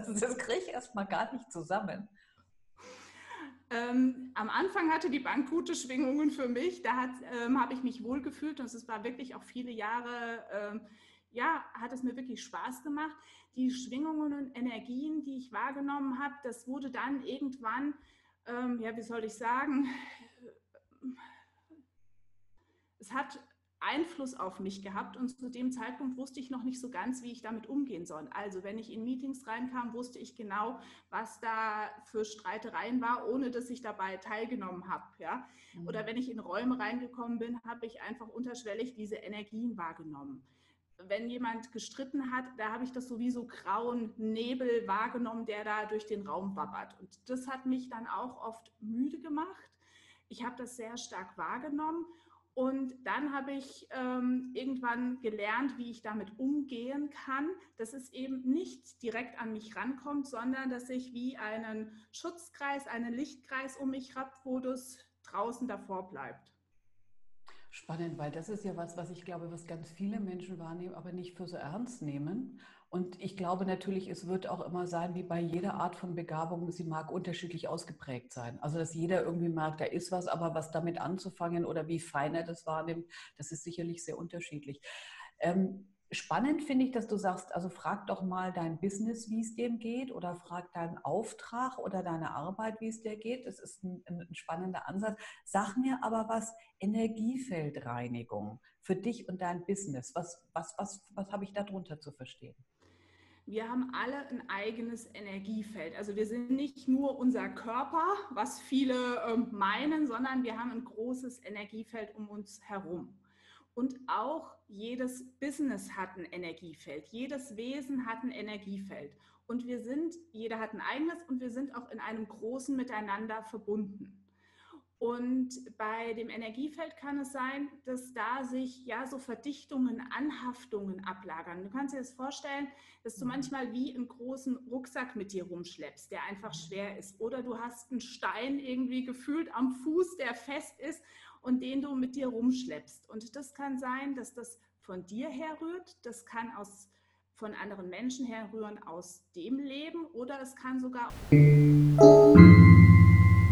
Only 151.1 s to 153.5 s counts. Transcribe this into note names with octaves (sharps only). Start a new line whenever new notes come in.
D3
D4 G#4 E5
F2 G#2 E3 C6 B6 C7